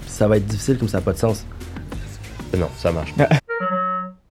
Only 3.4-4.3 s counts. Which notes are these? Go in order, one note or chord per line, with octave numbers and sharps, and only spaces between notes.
A#4
F#3
F#3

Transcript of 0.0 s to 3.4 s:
Ça va être difficile comme ça n'a pas de sens. Non, ça marche pas.